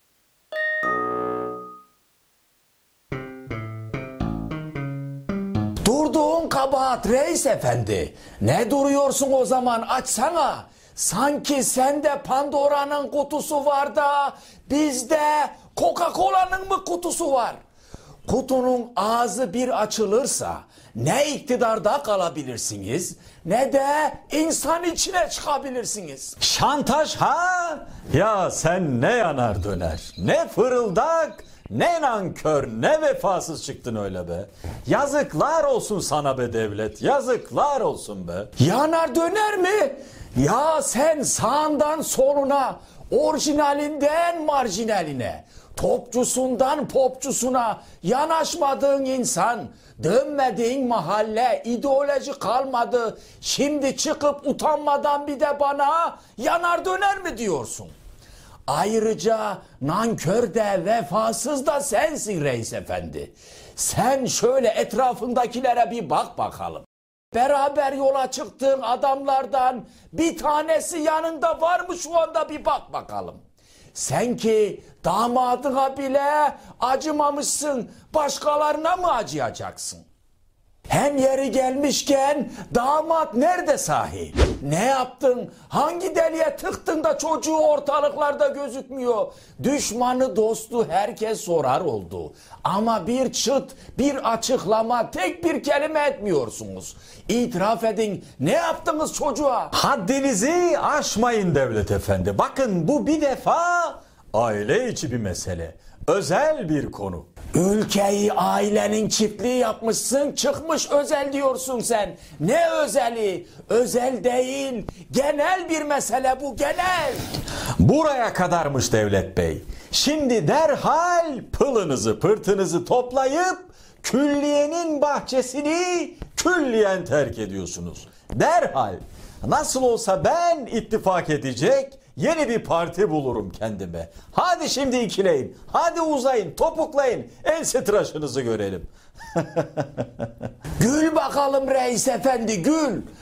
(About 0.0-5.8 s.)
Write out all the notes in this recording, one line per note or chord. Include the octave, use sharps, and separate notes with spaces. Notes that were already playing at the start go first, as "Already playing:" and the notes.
D#5 A#6
B1 D#6
C3
A2
C3
A1
D#3
C#3
G3
G#2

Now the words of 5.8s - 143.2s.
Durduğun kabahat reis efendi. Ne duruyorsun o zaman açsana. Sanki sende Pandora'nın kutusu var da bizde Coca-Cola'nın mı kutusu var? Kutunun ağzı bir açılırsa ne iktidarda kalabilirsiniz ne de insan içine çıkabilirsiniz. Şantaj ha? Ya sen ne yanar döner, ne fırıldak, ne nankör, ne vefasız çıktın öyle be. Yazıklar olsun sana be devlet, yazıklar olsun be. Yanar döner mi? Ya sen sağından soluna, orijinalinden marjinaline, topçusundan popçusuna yanaşmadığın insan, dönmediğin mahalle, ideoloji kalmadı. Şimdi çıkıp utanmadan bir de bana yanar döner mi diyorsun? Ayrıca nankör de vefasız da sensin reis efendi. Sen şöyle etrafındakilere bir bak bakalım. Beraber yola çıktığın adamlardan bir tanesi yanında var mı şu anda bir bak bakalım. Sen ki damadına bile acımamışsın başkalarına mı acıyacaksın? Hem yeri gelmişken damat nerede sahi? Ne yaptın? Hangi deliğe tıktın da çocuğu ortalıklarda gözükmüyor? Düşmanı dostu herkes sorar oldu. Ama bir çıt, bir açıklama, tek bir kelime etmiyorsunuz. İtiraf edin ne yaptınız çocuğa? Haddinizi aşmayın devlet efendi. Bakın bu bir defa aile içi bir mesele. Özel bir konu. Ülkeyi ailenin çiftliği yapmışsın çıkmış özel diyorsun sen. Ne özeli? Özel değil. Genel bir mesele bu genel. Buraya kadarmış devlet bey. Şimdi derhal pılınızı pırtınızı toplayıp külliyenin bahçesini külliyen terk ediyorsunuz. Derhal. Nasıl olsa ben ittifak edecek yeni bir parti bulurum kendime. Hadi şimdi ikileyin. Hadi uzayın, topuklayın. Ense tıraşınızı görelim. Gül bakalım reis efendi gül.